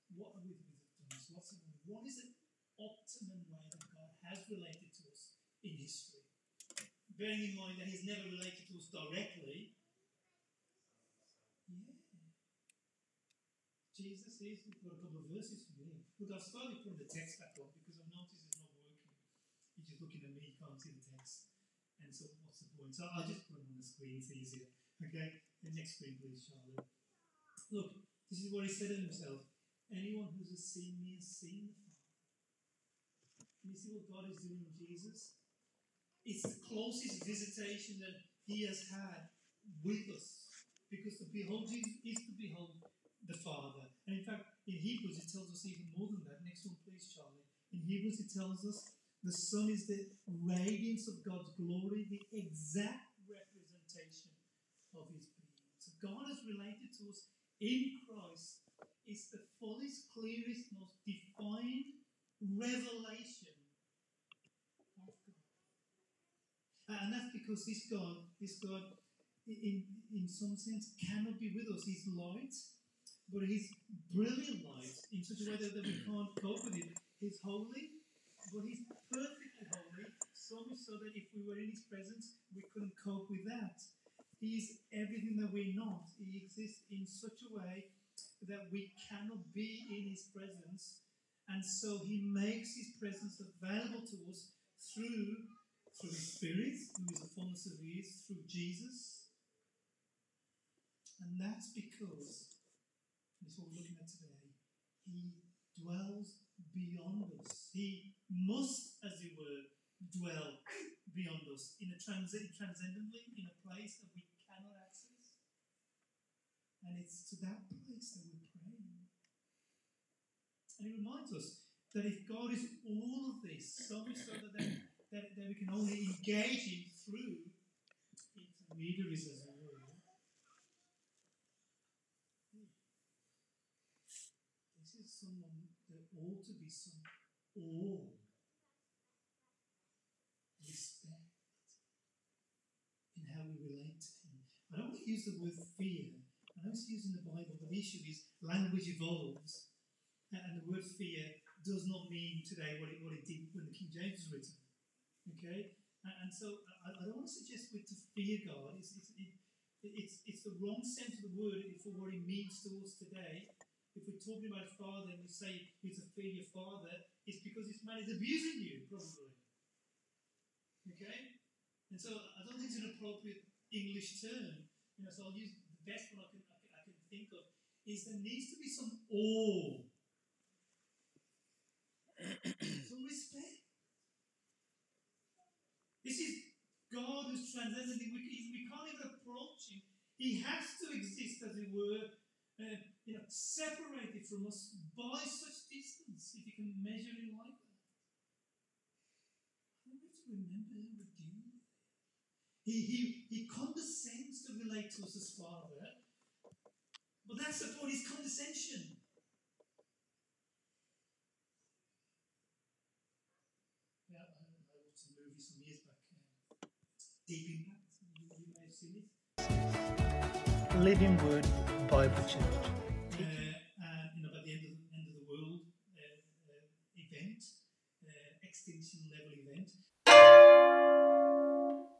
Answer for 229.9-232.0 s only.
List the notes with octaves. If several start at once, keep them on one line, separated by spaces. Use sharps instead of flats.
C#4 F4 B4 D5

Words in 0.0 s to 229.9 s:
what are we done? What's what is the optimum way that God has related to us in history? Bearing in mind that He's never related to us directly. Yeah. Jesus is, we've got a couple of verses from here. Look, I've started putting the text back on because I've noticed it's not working. You're just looking at me, you can't see the text. And so, what's the point? So, I'll just put it on the screen, it's easier. Okay? The next screen, please, Charlotte. Look, this is what he said of himself Anyone who has seen me has seen the Father. Can you see what God is doing in Jesus? It's the closest visitation that he has had with us. Because to behold Jesus is to behold the Father. And in fact, in Hebrews it tells us even more than that. Next one, please, Charlie. In Hebrews it tells us the Son is the radiance of God's glory, the exact representation of his being. So God has related to us in Christ is the fullest, clearest, most defined revelation of God. And that's because this God, this God, in, in some sense, cannot be with us. He's light, but He's brilliant light in such a way that, that we can't cope with it. He's holy, but He's perfectly holy, so much so that if we were in His presence, we couldn't cope with that. He's everything that we're not. He exists in such a way that we cannot be in His presence, and so He makes His presence available to us through through His Spirit, who is the fullness of His, through Jesus, and that's because that's what we're looking at today. He dwells beyond us. He must, as it were, dwell beyond us in a transi- transcendently in a place that we cannot access. And it's to that place that we're praying. And it reminds us that if God is all of this, so much so that, that, that, we can only engage Him through intermediaries, as it were. This is someone that ought to be some awe, respect in how we relate to Him. I don't want to use the word fear. I know it's used in the Bible, but the issue is language evolves, and the word fear does not mean today what it, what it did when the King James was written. Okay? And, so I, I don't want to suggest we're to fear God. It's, it's, it's, it's the wrong sense of the word for what it means to us today. If we're talking about a father and we say he's a failure father, it's because this man is abusing you, probably. Okay? And so I don't think it's an appropriate English term. You know, so I'll use the best one I can, I can, I can think of is there needs to be some awe, some respect. This is God who's transcendent. We, we can't even approach Him. He has to exist, as it were, uh, you know, separated from us by such distance, if you can measure Him like that. I want to remember who redeemed. He, he, he condescends to relate to us as Father, but that's the point, his condescension. Yeah, I, I watched a movie some years back, uh, Deep Impact. You, may. Living Word Bible Church. Uh, and you know, by the end of the end of the world uh, uh, event, uh, extinction level event,